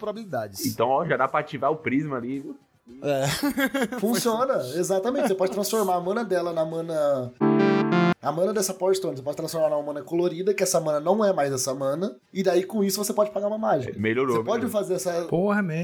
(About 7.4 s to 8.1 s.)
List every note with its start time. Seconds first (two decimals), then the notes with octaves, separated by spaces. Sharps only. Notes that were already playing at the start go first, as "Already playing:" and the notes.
Already playing: D3 A3 E4 G4
7.59 G3
7.92 F3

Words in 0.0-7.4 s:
por habilidades. Então, ó, já dá pra ativar o prisma ali. viu? Funciona, exatamente. Você pode transformar a mana dela na mana.